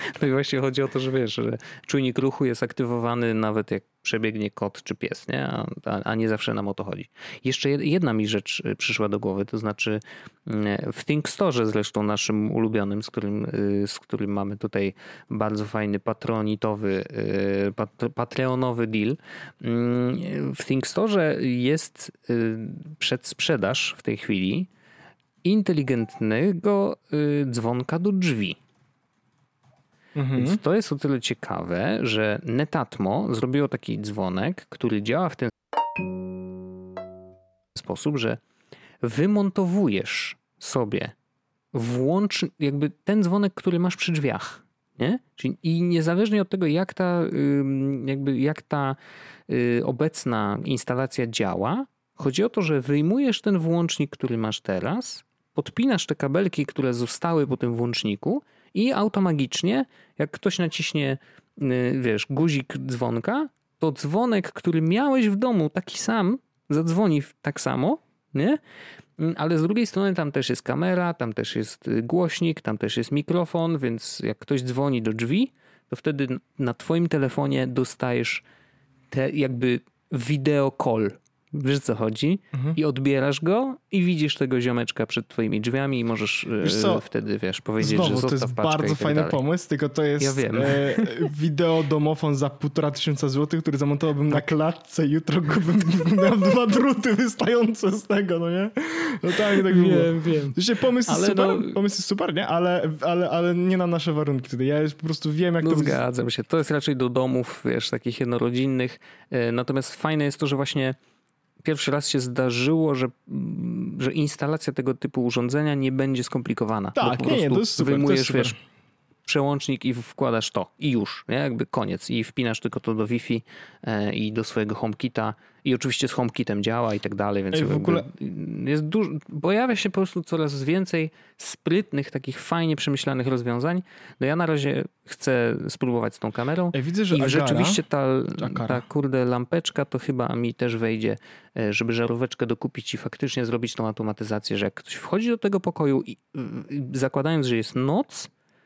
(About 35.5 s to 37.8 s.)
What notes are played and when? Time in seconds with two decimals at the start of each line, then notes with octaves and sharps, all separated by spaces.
35.73 D5 A#5
35.96 F#2 D#7
36.97 E5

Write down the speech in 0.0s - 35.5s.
no właśnie chodzi o to, że wiesz, że czujnik ruchu jest aktywowany nawet jak przebiegnie kot czy pies, nie? A, a, nie zawsze nam o to chodzi. Jeszcze jedna mi rzecz y, przyszła do głowy, to znaczy mm, w Think Store zresztą naszym ulubionym, z którym, y, z którym mamy tutaj bardzo fajny patronitowy, y, patreonowy deal. Mm, w Think Store jest przedsprzedaż w tej chwili inteligentnego dzwonka do drzwi. Mhm. Więc to jest o tyle ciekawe, że Netatmo zrobiło taki dzwonek, który działa w ten